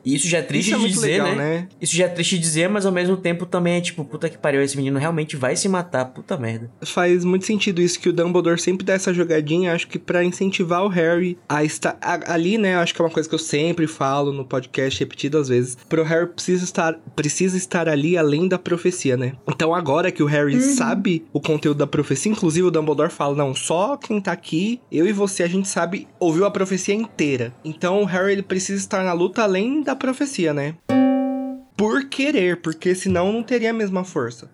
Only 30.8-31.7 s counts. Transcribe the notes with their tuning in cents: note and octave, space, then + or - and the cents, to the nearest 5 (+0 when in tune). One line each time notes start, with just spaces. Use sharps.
C4 +0 C#5 +25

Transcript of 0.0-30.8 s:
E isso já é triste Isso é de muito dizer, legal, né? né? Isso já é triste de dizer, mas ao mesmo tempo também é tipo, puta que pariu, esse menino realmente vai se matar, puta merda. Faz muito sentido isso que o Dumbledore sempre dá essa jogadinha, acho que pra incentivar o Harry a estar a- ali, né? Acho que é uma coisa que eu sempre falo no podcast repetidas vezes. Pro Harry precisa estar precisa estar ali além da profecia, né? Então agora que o Harry sabe o conteúdo da profecia, inclusive o Dumbledore fala: "Não, só quem tá aqui, eu e você a gente sabe, ouviu a profecia inteira". Então o Harry ele precisa estar na luta além da profecia, né?